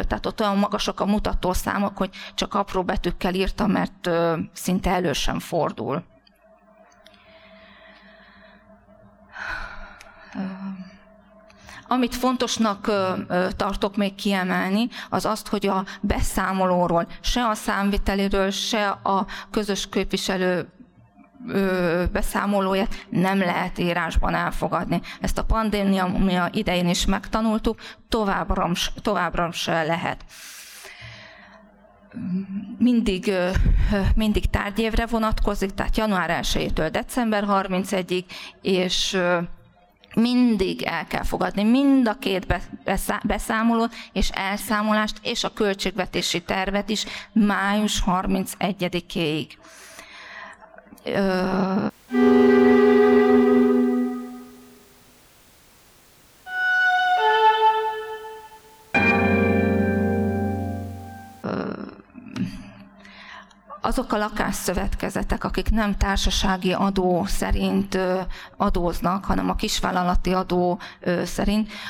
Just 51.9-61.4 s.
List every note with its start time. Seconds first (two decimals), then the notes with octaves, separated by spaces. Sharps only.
52.11 B3 G4 G#4
56.50 F#5
57.20 A4
58.94 F#2 G3 G#3 A#3 C4 G5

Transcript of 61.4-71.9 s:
azok a lakásszövetkezetek, akik nem társasági adó szerint adóznak, hanem a kisvállalati adó szerint,